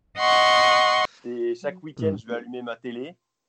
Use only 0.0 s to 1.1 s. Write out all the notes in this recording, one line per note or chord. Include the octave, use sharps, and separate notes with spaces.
D#5 F#5 C6 C#6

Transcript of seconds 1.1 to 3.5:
chaque week-end, hmm. je vais allumer ma télé